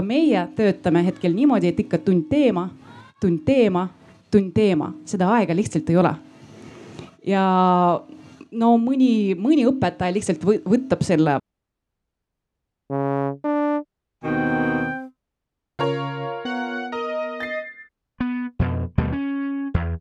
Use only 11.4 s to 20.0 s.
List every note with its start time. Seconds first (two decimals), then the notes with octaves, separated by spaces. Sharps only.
12.90 C#3
13.45 D4
14.24 D#2 B2 D#3 B3 C4 G5
15.79 C#3 C#4 F4 A#4 C#5 F5
16.45 B3 F#5
16.92 A#4 D#5
17.40 A6 C7
18.20 B3
18.59 F2 B2
18.98 D#2 B2 G3 A3
19.12 C#4
19.74 E2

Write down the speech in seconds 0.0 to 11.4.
meie töötame hetkel niimoodi, et ikka tund teema, tund teema, tund teema, seda aega lihtsalt ei ole. ja no mõni, mõni õpetaja lihtsalt võtab selle